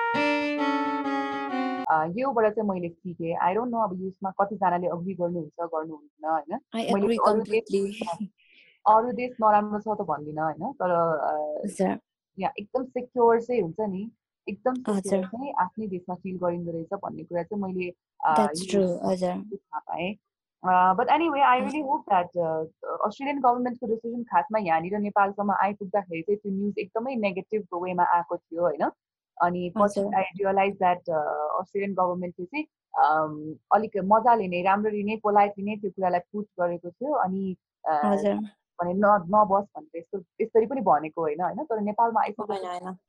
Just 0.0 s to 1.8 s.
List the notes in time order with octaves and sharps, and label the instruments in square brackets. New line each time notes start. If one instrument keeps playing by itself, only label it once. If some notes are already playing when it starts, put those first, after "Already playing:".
Already playing: [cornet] A#4
[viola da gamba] D4
[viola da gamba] C#4 [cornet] A4
[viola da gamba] C#4 [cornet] G#4
[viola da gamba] C4 [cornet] F#4